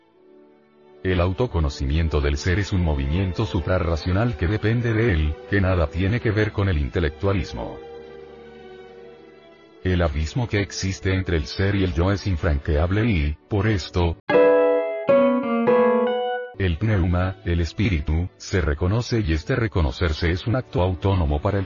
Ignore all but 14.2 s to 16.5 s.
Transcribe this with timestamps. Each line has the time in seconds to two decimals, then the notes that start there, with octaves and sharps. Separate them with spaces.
14.30 D4 G#4 B4 E5
15.09 B3 C#4 C#5
15.43 A#3
15.67 A3 A#3 G#4 B4
16.07 F#5